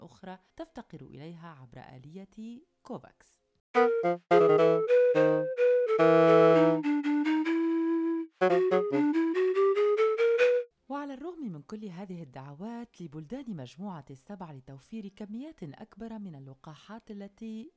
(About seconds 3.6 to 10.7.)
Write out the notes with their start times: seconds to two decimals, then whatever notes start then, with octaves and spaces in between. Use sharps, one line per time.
3.75 B3 A#4
4.04 F3
4.31 F3 G#4
4.40 E3
4.49 D#3
4.58 E3 A4
4.88 B4
5.15 D#3 C5
5.57 B4
5.87 A4
5.99 E3 A#4
6.27 A4
6.55 D#4
6.83 D4
7.04 D4
7.25 D#4
7.45 E4
8.41 F#3
8.50 F3 F#4
8.71 F#3 G#4
8.92 C#3 D4
9.14 E4
9.35 F#4
9.55 G4
9.75 G#4
9.97 A4
10.18 A#4
10.38 B4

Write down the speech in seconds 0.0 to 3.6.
أخرى تفتقر إليها عبر آلية كوفاكس.